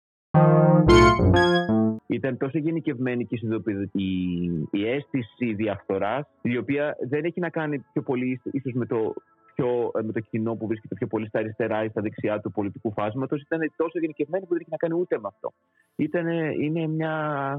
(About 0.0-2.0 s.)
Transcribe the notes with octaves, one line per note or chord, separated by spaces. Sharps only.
D#3 F3
B1 A2 A3 F4 C6 C#7
A#1 F#2
F3 G#6
A2